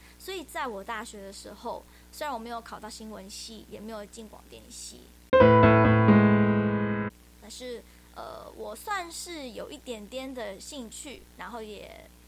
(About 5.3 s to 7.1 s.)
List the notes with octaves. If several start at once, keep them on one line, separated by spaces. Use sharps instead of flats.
C5
A2 B4
A2
A2
G#3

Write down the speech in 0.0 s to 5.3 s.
所以在我大学的时候，虽然我没有考到新闻系，也没有进广电系，